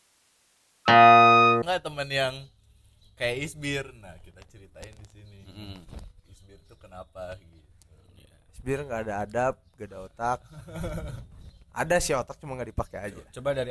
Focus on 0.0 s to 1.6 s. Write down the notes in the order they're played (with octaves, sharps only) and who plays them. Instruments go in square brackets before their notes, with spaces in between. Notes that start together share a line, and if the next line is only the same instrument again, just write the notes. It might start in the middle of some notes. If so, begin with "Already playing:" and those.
[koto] A#2 [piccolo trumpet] D#6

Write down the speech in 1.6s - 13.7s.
nggak teman yang kayak Isbir? Nah, kita ceritain di sini. Mm. Isbir tuh kenapa gitu. Biar nggak ada adab, gak ada otak. ada sih otak cuma nggak dipakai aja. Coba dari